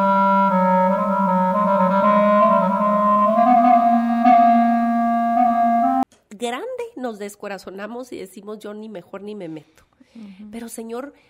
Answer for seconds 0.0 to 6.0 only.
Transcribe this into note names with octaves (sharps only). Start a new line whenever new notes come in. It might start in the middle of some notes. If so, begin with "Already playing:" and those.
Already playing: G3
F#3
G3
G#3
G3
F#3
G#3
G3
F#3
G3
G#3
A3
G3
F#3
G3
G#3
G#3
A3
A#3
B3
A#3
B3
A#3
B3
A#3
B3
A#3
C4